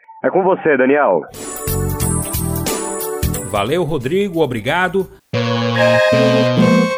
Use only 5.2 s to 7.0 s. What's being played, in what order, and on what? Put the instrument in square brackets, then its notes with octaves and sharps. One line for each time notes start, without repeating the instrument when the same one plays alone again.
[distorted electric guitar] A#2 [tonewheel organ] B4 C#5
[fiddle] C5 D#5 [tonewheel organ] G#5 A#5 G#6
[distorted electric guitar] B2 [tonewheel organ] A3 C4
[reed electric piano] F3 G#3 A#3 [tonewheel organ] B3 [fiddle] C5 C#6